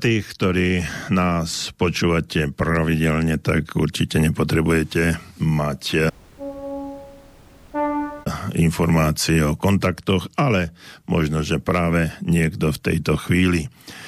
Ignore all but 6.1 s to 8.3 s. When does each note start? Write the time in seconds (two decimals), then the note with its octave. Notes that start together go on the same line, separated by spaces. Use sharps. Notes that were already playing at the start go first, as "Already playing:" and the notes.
6.39 C#4
7.75 D4